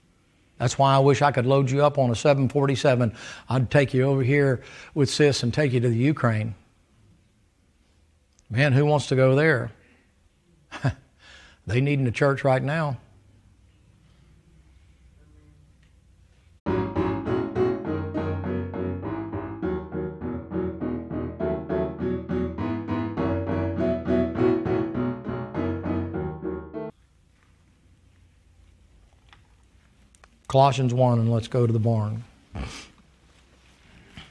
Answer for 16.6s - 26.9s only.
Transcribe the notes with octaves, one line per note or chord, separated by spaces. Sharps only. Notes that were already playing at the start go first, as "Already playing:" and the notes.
A1 G#2 F#3 C#4
A1 G#2 F#3 C#4
B1 A2 G#3 C#4 F#4
B1 A2 G#3 C#4 F#4
F#2 D#3 G#3 D#4
F#2 D#3 G#3 D#4
F#2 C#3 F#3 B3
F#2 C#3 F#3 B3
A1 G#2 E3
A1 G#2 E3
D#2 D#3 F#3
D#2 D#3 F#3
F#1 E2 B2 F#3
F#1 E2 B2 F#3
E1 E2 B2 G#3 D#4
E1 E2 B2 G#3 D#4
D#2 C#3 F#3 A3 E4
D#2 C#3 F#3 A3 E4
E2 B2 F#3
E2 B2 F#3
G#2 E3 B3
G#2 E3 B3
G#1 F#2 E3
G#1 F#2 E3
E2 B2 F#3 B3 E4
E2 B2 F#3 B3 E4
B1 A2 E3 B3 F#4
B1 A2 E3 B3 F#4
B1 B2 G#3
B1 B2 G#3
F#1 F#2 E3 B3 D#4
F#1 F#2 E3 B3 D#4
D#2 D#3 F#3
D#2 D#3 F#3
D#3 A3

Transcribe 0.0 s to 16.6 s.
That's why I wish I could load you up on a 747. I'd take you over here with Sis and take you to the Ukraine. Man, who wants to go there? they need in the church right now.